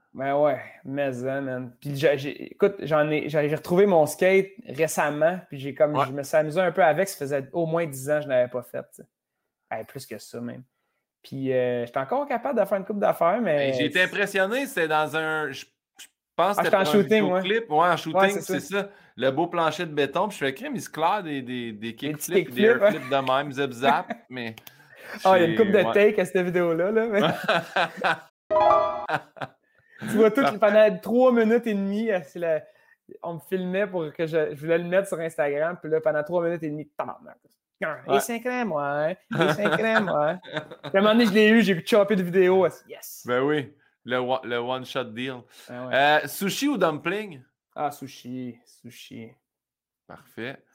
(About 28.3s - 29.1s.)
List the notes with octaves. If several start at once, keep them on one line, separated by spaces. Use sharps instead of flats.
D#5 E5 G#5 B5 D6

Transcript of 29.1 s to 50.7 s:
tu vois tout pendant trois minutes et demie, euh, on me filmait pour que je, je voulais le mettre sur Instagram. Puis là, pendant trois minutes et demie. Les 5 crèmes, ouais. Les 5 crèmes, ouais. Puis à un moment donné, je l'ai eu, j'ai chopé de vidéo. Yes. Ben oui, le, le one-shot deal. Ben euh, sushi ou dumpling? Ah, sushi. Sushi. Parfait.